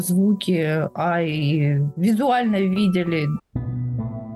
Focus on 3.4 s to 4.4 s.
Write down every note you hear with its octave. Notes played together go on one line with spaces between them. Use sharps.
B2 B3
A2 A3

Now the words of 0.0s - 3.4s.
звуки, а и визуально видели